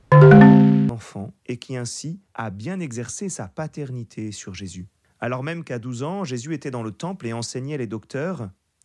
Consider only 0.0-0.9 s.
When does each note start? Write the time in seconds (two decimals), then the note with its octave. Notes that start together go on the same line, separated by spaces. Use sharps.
0.12 D3
0.22 G4
0.31 G#3
0.41 C4